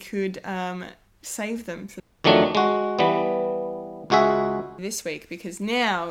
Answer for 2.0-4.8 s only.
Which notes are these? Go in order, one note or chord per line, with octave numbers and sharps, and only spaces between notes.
F2 D#3 F#3 A3 D4
G#3 F#4
E3 G3 B3
C#2 G#3 F#4 G#4 E5